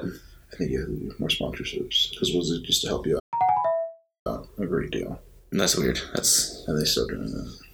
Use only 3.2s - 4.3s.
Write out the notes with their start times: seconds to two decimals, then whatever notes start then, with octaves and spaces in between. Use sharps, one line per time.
3.33 A#5
3.41 F#5
3.49 G#5
3.57 B5
3.64 E5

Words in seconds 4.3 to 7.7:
out a great deal, That's weird. That's and they still doing that.